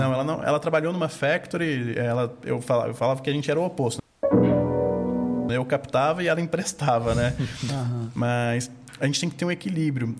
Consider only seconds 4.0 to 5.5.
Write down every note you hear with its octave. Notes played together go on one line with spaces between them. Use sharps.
C#5
E2 B2 F#3 A#3 D4 B4
D5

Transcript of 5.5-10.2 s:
né? Eu captava e ela emprestava, né? uhum. Mas a gente tem que ter um equilíbrio.